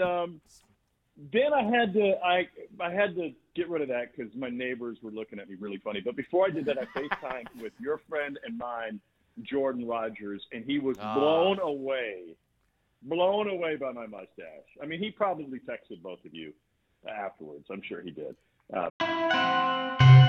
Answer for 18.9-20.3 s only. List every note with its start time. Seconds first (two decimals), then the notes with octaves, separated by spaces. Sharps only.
19.01 E4
19.31 C4 F#5
20.00 C3 C5 F#5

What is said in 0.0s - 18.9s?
um, then I had to I I had to get rid of that because my neighbors were looking at me really funny. But before I did that, I FaceTimed with your friend and mine, Jordan Rogers, and he was Ah. blown away, blown away by my mustache. I mean, he probably texted both of you afterwards. I'm sure he did uh,